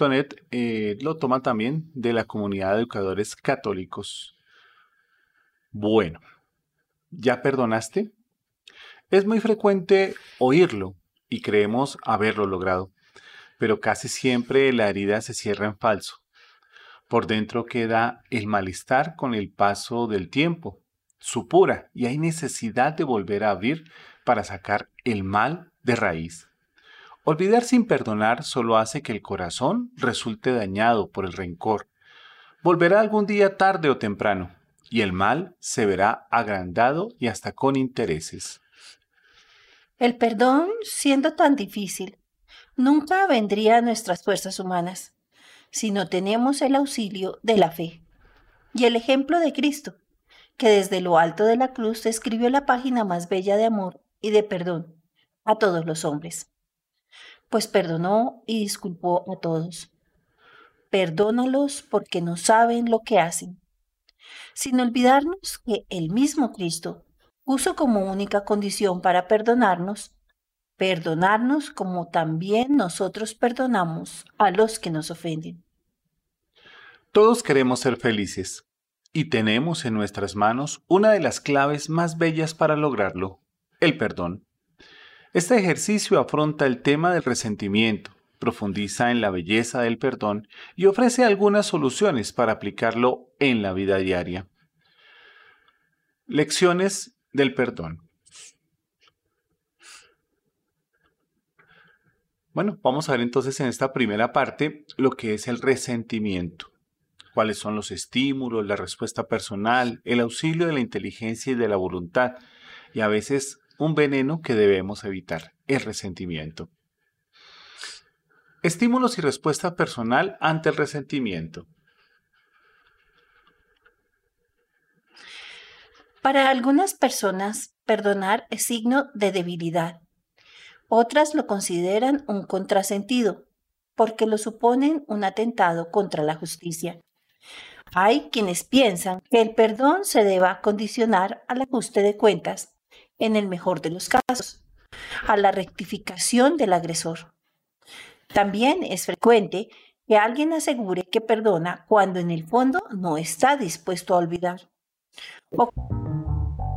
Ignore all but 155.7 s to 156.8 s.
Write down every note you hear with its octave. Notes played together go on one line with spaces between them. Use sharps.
B1
G2 A#2
D3 D#3
D2 G#2 D3
F#1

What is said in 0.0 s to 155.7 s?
eh, lo toma también de la comunidad de educadores católicos. Bueno, ¿ya perdonaste? Es muy frecuente oírlo y creemos haberlo logrado, pero casi siempre la herida se cierra en falso. Por dentro queda el malestar con el paso del tiempo, supura y hay necesidad de volver a abrir para sacar el mal de raíz. Olvidar sin perdonar solo hace que el corazón resulte dañado por el rencor. Volverá algún día tarde o temprano, y el mal se verá agrandado y hasta con intereses. El perdón, siendo tan difícil, nunca vendría a nuestras fuerzas humanas, si no tenemos el auxilio de la fe y el ejemplo de Cristo, que desde lo alto de la cruz escribió la página más bella de amor y de perdón a todos los hombres pues perdonó y disculpó a todos. Perdónalos porque no saben lo que hacen. Sin olvidarnos que el mismo Cristo puso como única condición para perdonarnos, perdonarnos como también nosotros perdonamos a los que nos ofenden. Todos queremos ser felices y tenemos en nuestras manos una de las claves más bellas para lograrlo, el perdón. Este ejercicio afronta el tema del resentimiento, profundiza en la belleza del perdón y ofrece algunas soluciones para aplicarlo en la vida diaria. Lecciones del perdón. Bueno, vamos a ver entonces en esta primera parte lo que es el resentimiento. Cuáles son los estímulos, la respuesta personal, el auxilio de la inteligencia y de la voluntad, y a veces un veneno que debemos evitar, el resentimiento. Estímulos y respuesta personal ante el resentimiento. Para algunas personas, perdonar es signo de debilidad. Otras lo consideran un contrasentido, porque lo suponen un atentado contra la justicia. Hay quienes piensan que el perdón se deba condicionar al ajuste de cuentas, en el mejor de los casos, a la rectificación del agresor. También es frecuente que alguien asegure que perdona cuando en el fondo no está dispuesto a olvidar, o